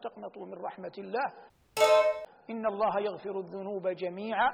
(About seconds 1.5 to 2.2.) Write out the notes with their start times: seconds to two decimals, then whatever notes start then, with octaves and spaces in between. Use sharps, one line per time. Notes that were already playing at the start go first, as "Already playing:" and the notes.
1.77 A4
1.80 D#4
1.84 C5